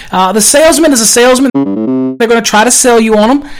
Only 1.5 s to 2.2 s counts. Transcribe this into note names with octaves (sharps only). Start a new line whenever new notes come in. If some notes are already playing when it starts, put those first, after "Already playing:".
C#3
G2
A2
C3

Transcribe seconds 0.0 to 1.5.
Uh, the salesman is a salesman.